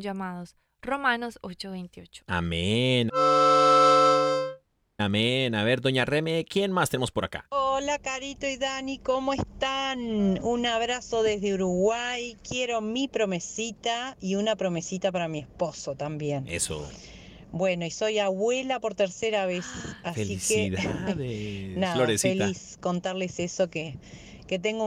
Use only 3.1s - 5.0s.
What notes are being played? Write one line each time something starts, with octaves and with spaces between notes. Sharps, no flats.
D3 C5 E6